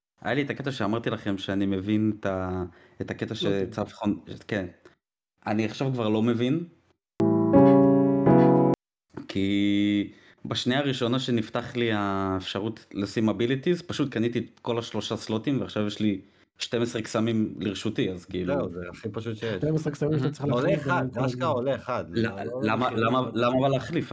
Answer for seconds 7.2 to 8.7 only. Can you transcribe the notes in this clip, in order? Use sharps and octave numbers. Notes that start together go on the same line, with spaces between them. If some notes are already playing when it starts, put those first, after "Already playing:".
Already playing: A2 E3 G3
C#3 G3 C#4
C#3 F#3 B3 E4